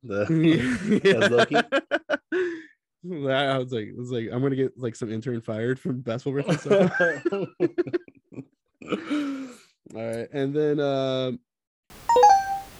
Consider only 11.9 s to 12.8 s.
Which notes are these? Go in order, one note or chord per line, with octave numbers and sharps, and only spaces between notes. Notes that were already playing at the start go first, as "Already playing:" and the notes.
A#5
B4
G#5
G5